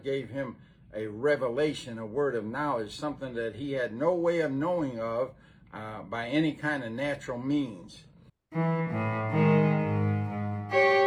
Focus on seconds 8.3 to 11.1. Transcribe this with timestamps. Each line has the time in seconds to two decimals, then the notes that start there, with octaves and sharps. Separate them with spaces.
8.53 E3
8.90 A2
9.31 D#3 G#3
9.82 G#2
10.29 G#2
10.71 G4 C#5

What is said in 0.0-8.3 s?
gave him a revelation, a word of knowledge, something that he had no way of knowing of uh, by any kind of natural means.